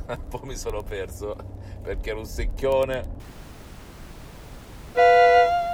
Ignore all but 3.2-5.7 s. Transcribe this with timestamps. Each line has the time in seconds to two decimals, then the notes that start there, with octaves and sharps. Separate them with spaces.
4.97 B4 F5